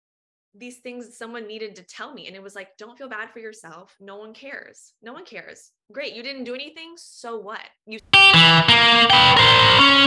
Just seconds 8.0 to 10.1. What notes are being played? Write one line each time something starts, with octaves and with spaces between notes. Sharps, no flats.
G4
E3
A#3
B4 G5
A#4 C5
C#4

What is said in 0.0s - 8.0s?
these things someone needed to tell me and it was like don't feel bad for yourself no one cares no one cares great you didn't do anything so what you